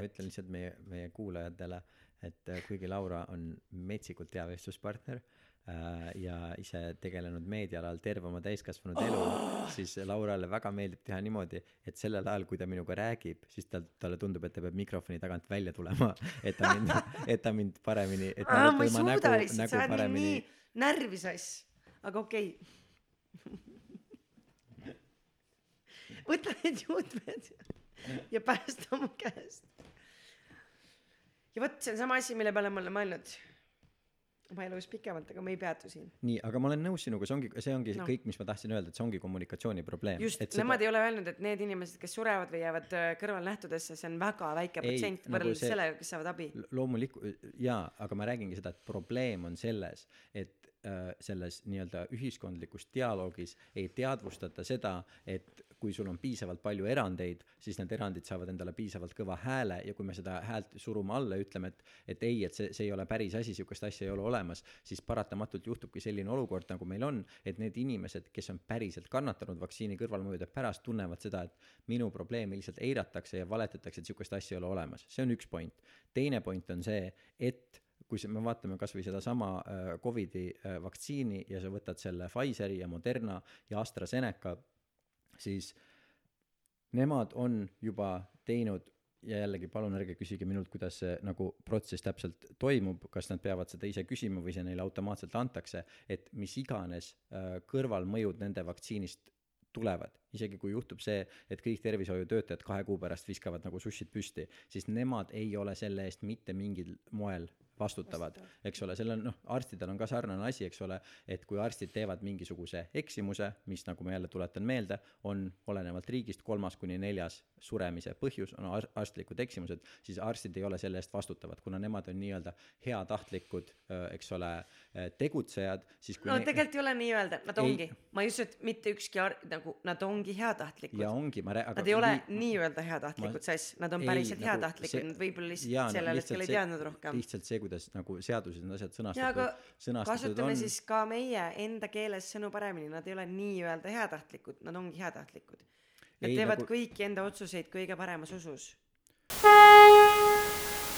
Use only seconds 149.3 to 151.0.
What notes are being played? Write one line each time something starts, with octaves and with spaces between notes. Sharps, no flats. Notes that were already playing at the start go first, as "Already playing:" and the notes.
G#4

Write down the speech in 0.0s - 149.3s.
ma ütlen lihtsalt meie, meie kuulajatele, et äh, kuigi Laura on metsikult hea vestluspartner Äh, ja ise tegelenud meediaalal terve oma täiskasvanud elu oh!, siis Laurale väga meeldib teha niimoodi, et sellel ajal, kui ta minuga räägib, siis tal, talle tundub, et ta peab mikrofoni tagant välja tulema, et ta mind, et ta mind paremini, et Aa, ma ei suuda nägu, lihtsalt, sa oled paremini... nii närvi sass, aga okei okay. võta need juutmed ja päästa mu käest. ja vot, see on sama asi, mille peale ma olen mõelnud oma elus pikemalt, aga me ei peatu siin. nii, aga ma olen nõus sinuga, see ongi, see ongi no. kõik, mis ma tahtsin öelda, et see ongi kommunikatsiooni probleem. just, nemad seda... ei ole öelnud, et need inimesed, kes surevad või jäävad äh, kõrvalnähtudesse, see on väga väike protsent nagu võrreldes nagu sellega, kes saavad abi. loomulikult jaa, aga ma räägingi seda, et probleem on selles, et Äh, selles nii-öelda ühiskondlikus dialoogis ei teadvustata seda, et kui sul on piisavalt palju erandeid, siis need erandid saavad endale piisavalt kõva hääle ja kui me seda häält surume alla ja ütleme, et, et ei, et see, see ei ole päris asi, sihukest asja ei ole olemas, siis paratamatult juhtubki selline olukord, nagu meil on, et need inimesed, kes on päriselt kannatanud vaktsiini kõrvalmõjude pärast, tunnevad seda, et minu probleemi lihtsalt eiratakse ja valetatakse, et sihukest asja ei ole olemas. see on üks point. teine point on see, et kui me vaatame kasvõi sedasama äh, Covidi äh, vaktsiini ja sa võtad selle Pfizeri ja Moderna ja AstraZeneca, siis nemad on juba teinud ja jällegi palun ärge küsige minult, kuidas see nagu protsess täpselt toimub, kas nad peavad seda ise küsima või see neile automaatselt antakse, et mis iganes äh, kõrvalmõjud nende vaktsiinist tulevad, isegi kui juhtub see, et kõik tervishoiutöötajad kahe kuu pärast viskavad nagu sussid püsti, siis nemad ei ole selle eest mitte mingil moel vastutavad, eks ole, sellel noh, arstidel on ka sarnane asi, eks ole, et kui arstid teevad mingisuguse eksimuse, mis nagu ma jälle tuletan meelde, on olenevalt riigist kolmas kuni neljas suremise põhjus on arstlikud eksimused, siis arstid ei ole selle eest vastutavad, kuna nemad on nii-öelda heatahtlikud, eks ole, tegutsejad, siis no ne... tegelikult ei ole nii öelda, nad ongi, ma ei usu, et mitte ükski ar-, nagu nad ongi heatahtlikud. ja ongi, ma räägin. Nad ei ole nii, nii-öelda heatahtlikud ma... sass, nad on päriselt nagu heatahtlikud see..., nad võib-olla lihtsalt sellel hetkel ei teadnud rohkem. lihtsalt see, kuidas nagu seaduses need asjad sõnastatud, sõnastatud kasutame on. siis ka meie enda keeles sõnu paremini, nad ei ole nii-öelda heatahtlikud, nad ongi heatahtlikud. Nad ei, teevad nagu... kõiki enda otsuseid kõige paremas usus.